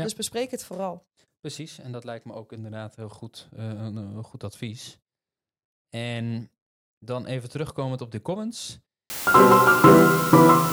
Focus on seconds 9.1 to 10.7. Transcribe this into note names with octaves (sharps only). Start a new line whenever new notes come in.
F6
B2 G3 C4 C6 E6
C6 E6
D6 F6
E3 G3 B3 C6 E6
E3 B3 B5 D6
C6 E6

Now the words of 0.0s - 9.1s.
Dus bespreek het vooral. Precies, en dat lijkt me ook inderdaad heel goed, uh, een, een, goed advies. En dan even terugkomend op de comments.